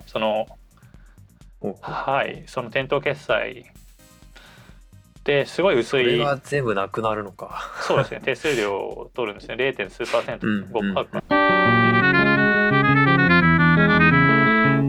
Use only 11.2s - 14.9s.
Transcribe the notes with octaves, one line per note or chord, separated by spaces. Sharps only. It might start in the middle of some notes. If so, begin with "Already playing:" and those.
D4 G4
F#3
A#2
F#3
G4
C#3 F#4
F4
G#3
F4
G#3 F#4
G#3
C#3 G4
G#4
C#3
A4
F3 G4
F#4
F2
F4
E2 E4
E2 D4
G#3 C#4
D4
E2
D#4
C#3 E4
A3
A3
C#3